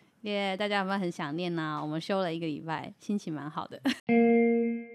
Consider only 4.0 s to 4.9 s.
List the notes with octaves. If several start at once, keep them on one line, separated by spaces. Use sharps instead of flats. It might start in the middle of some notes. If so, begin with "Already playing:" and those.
A#3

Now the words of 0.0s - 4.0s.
耶，yeah, 大家有没有很想念呢、啊？我们休了一个礼拜，心情蛮好的。